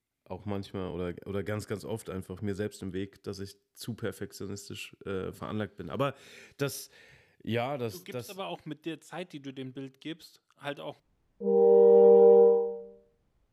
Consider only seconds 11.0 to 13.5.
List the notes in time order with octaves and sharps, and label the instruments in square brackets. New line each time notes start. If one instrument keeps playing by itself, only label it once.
[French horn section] G3 A#4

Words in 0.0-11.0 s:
auch manchmal oder, oder ganz, ganz oft einfach mir selbst im Weg, dass ich zu perfektionistisch äh, veranlagt bin. Aber das, ja, das. du gibst das, aber auch mit der Zeit, die du dem Bild gibst, halt auch